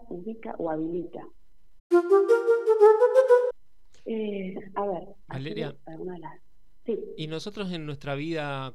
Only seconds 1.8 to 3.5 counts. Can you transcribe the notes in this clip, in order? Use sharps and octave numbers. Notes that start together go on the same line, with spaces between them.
F4
G4
A#4
A#4
A4
G#4
A4
B4
C5
B4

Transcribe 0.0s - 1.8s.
ubica o habilita.